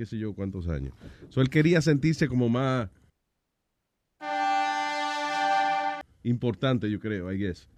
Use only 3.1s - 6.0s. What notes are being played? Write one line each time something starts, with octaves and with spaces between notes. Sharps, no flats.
D4 G5
G5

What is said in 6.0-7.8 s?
importante, yo creo, I guess.